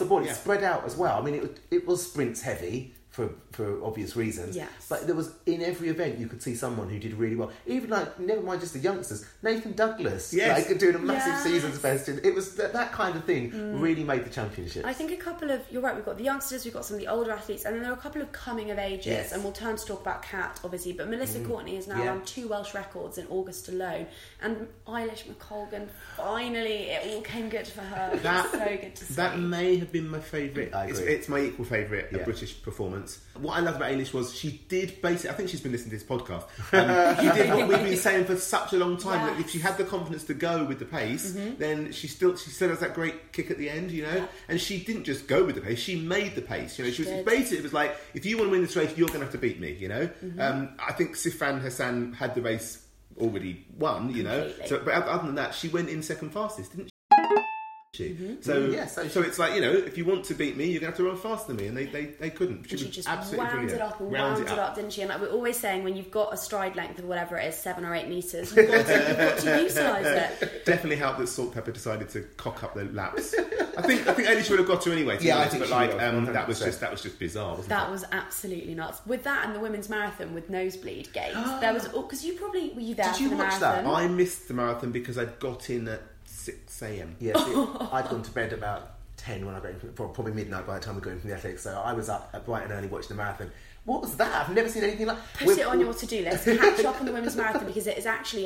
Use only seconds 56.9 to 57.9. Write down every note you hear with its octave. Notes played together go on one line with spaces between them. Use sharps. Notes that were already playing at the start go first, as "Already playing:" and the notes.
G#5
E4
A#5
G#4
A5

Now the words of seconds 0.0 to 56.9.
board, yeah. it's spread out as well. I mean, it, it was sprints heavy for for obvious reasons. Yes. But there was in every event you could see someone who did really well. Even like never mind just the youngsters, Nathan Douglas, Yes. like doing a massive Yes. season's best. And It was that, that kind of thing mm. really made the championship. I think a couple of you're right. We've got the youngsters, we've got some of the older athletes, and then there are a couple of coming of ages. Yes. And we'll turn to talk about Cat, obviously. But Melissa mm-hmm. Courtney is now Yeah. on two Welsh records in August alone, and Eilish McColgan. Finally, it all came good for her. That- so good to see. That may have been my favourite. It's, it's my equal favourite Yeah. British performance. What I loved about Eilish was she did basically. I think she's been listening to this podcast. Um, she did what we've been saying for such a long time. That if she had the confidence to go with the pace, Mm-hmm. then she still she still has that great kick at the end, you know. And she didn't just go with the pace; she made the pace. You know, she was basically it was like, if you want to win this race, you're going to have to beat me. You know. Mm-hmm. Um, I think Sifan Hassan had the race already won. You know. Completely. So, but other than that, she went in second fastest, didn't